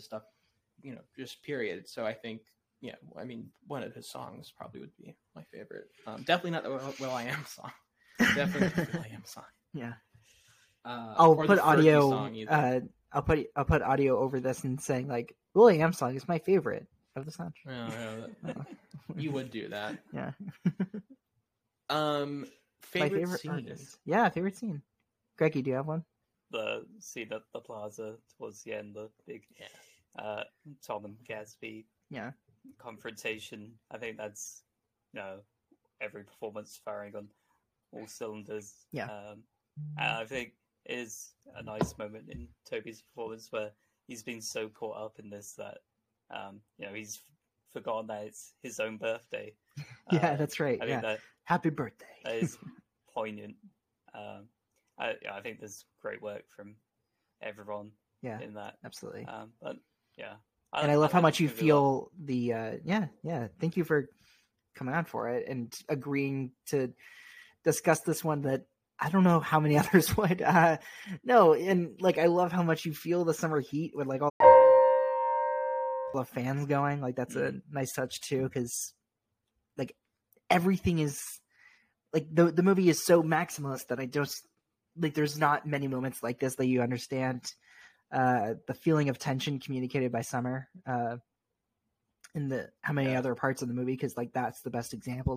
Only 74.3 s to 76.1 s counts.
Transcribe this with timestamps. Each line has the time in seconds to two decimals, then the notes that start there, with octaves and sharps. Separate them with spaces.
74.40 C5 D5 A#5